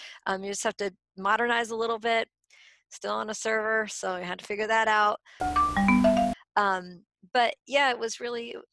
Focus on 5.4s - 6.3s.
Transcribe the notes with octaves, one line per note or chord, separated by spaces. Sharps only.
D2
D6
G3
B3
E5
F5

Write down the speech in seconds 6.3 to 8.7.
Um, but yeah, it was really